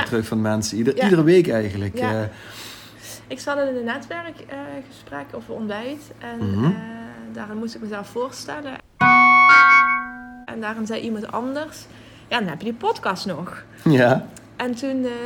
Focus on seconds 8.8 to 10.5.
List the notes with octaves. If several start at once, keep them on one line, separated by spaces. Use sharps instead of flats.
B3 C#6
F6 G6 B6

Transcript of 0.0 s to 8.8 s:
terug van mensen. Ieder, Ja. Iedere week eigenlijk. Ja. Eh, Ik zat in een netwerkgesprek over ontbijt. En Mhm. eh, daarin moest ik mezelf voorstellen.